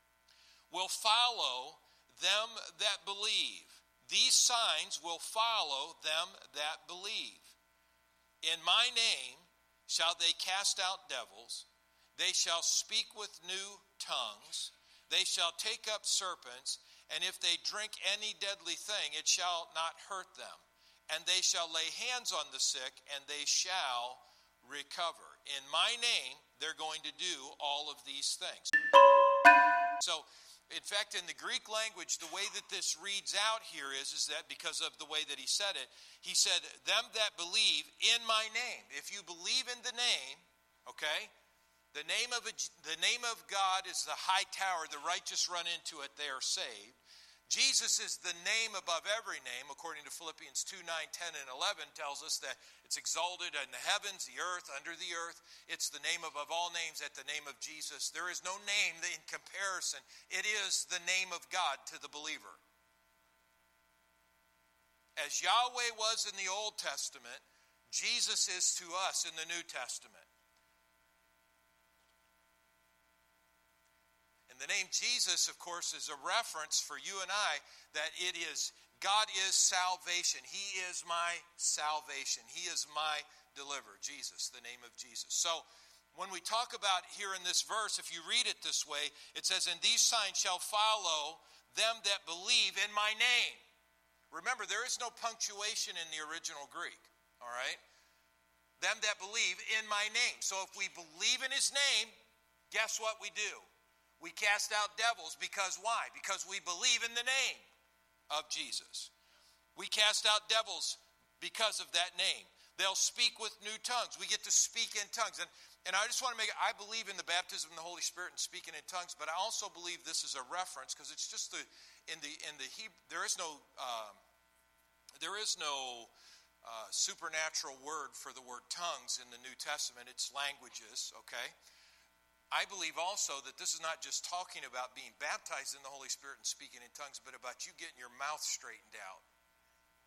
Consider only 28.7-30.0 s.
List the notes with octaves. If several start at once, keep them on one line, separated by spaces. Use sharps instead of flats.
A6
C#5 B5 C6 E7
F5 B5 F#6 G6 A6 D#7